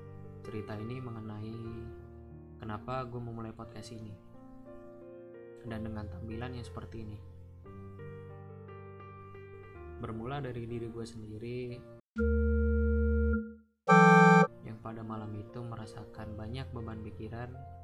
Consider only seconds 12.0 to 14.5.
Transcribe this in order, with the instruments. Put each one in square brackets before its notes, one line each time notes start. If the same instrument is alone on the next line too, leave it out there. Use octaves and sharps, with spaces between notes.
[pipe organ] D2 A#4
[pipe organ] E3 F#3 [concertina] A4 G5 D6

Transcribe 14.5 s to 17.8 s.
yang pada malam itu merasakan banyak beban pikiran